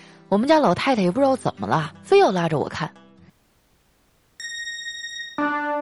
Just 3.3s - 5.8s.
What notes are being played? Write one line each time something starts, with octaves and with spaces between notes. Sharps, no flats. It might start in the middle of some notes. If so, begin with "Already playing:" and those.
A#6
D4